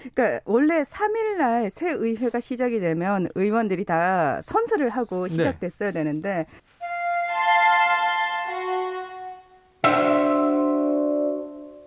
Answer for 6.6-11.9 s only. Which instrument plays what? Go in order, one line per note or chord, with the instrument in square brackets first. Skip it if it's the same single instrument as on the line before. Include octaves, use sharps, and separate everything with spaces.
[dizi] F5
[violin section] A5 C6
F#4
[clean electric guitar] D4 F#4 C5 E5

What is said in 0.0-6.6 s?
그러니까 원래 3일 날 새 의회가 시작이 되면 의원들이 다 선서를 하고 네. 시작됐어야 되는데